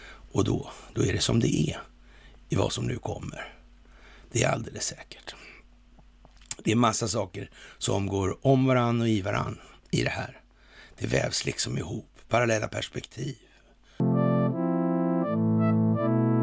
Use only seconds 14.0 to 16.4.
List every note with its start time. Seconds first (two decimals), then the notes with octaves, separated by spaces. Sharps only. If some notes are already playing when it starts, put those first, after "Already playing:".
Already playing: C3 F3 A3
14.14 D5
14.50 F3 C4 E4
15.23 A2 E3 A3 D5
15.59 E5
15.95 B2 A3 E4 D5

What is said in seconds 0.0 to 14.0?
Och då, då är det som det är i vad som nu kommer. Det är alldeles säkert. Det är massa saker som går om varann och i varann i det här. Det vävs liksom ihop. Parallella perspektiv.